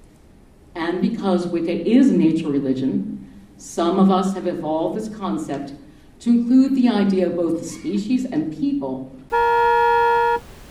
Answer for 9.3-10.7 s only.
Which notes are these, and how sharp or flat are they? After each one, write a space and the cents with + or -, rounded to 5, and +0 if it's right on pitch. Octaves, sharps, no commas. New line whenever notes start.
A#4 +15 A5 -45